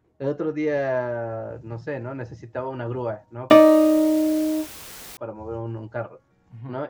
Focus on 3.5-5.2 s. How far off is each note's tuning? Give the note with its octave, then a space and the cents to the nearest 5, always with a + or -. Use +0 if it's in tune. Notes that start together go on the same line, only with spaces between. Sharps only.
D#4 +0 D5 +0